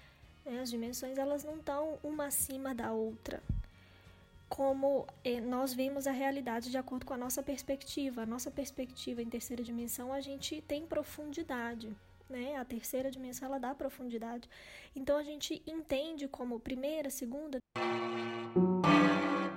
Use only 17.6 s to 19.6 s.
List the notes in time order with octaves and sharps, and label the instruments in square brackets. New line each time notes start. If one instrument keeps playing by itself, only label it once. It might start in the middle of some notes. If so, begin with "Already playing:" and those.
[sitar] A2
[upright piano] F#3
[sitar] F#2 E3 C#4 [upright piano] D6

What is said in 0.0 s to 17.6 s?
Né? As dimensões elas não estão uma acima da outra. Como é, nós vemos a realidade de acordo com a nossa perspectiva. A nossa perspectiva em terceira dimensão, a gente tem profundidade. Né? A terceira dimensão ela dá profundidade. Então a gente entende como primeira, segunda,